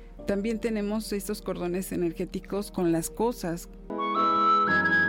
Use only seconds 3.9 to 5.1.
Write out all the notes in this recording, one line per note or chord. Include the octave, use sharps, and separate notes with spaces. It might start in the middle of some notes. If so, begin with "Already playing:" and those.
Already playing: G#3 B3 E4
C#6
G#3 B3 E4 E6
F#2 E3 G#3 D#4 G#6
G#6